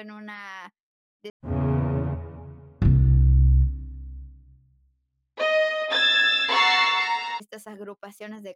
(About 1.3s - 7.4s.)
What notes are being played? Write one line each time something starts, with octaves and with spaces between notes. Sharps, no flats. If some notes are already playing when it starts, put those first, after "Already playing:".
E2 A#2 C#3
C2 D4
D#5
E6 G#6 A6
F#5 A#5 C#6 E6 A6 C7
A#5